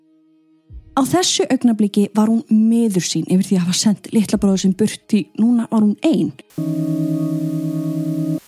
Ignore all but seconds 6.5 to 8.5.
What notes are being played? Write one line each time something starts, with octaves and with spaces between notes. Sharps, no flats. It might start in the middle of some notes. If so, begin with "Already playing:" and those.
D#3 E3 C#4 D#4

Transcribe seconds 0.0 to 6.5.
Á þessu augnabliki var hún meður sín yfir því að hafa sendt litla bróður sem burti, núna var hún einn